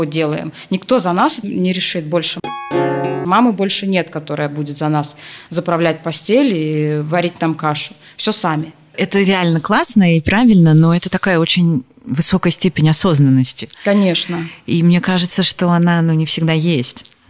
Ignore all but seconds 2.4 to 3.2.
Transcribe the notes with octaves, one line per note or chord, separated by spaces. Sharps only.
G#5 C#6
C#3 F3 D4
F#3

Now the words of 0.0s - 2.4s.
делаем. Никто за нас не решит больше.